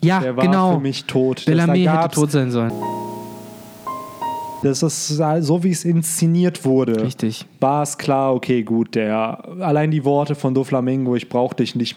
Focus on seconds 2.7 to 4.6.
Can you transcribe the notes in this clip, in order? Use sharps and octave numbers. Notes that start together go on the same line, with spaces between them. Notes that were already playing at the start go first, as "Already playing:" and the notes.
Already playing: A#1 G#2 F3 G#3 G#5
A#5
C6
A#5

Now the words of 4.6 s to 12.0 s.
Das ist so, wie es inszeniert wurde. Richtig. War es klar, okay, gut, der allein die Worte von Doflamingo, ich brauch dich nicht